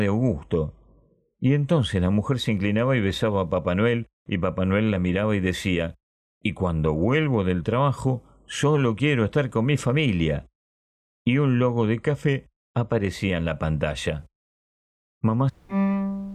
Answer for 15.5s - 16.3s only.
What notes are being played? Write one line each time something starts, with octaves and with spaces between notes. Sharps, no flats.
G3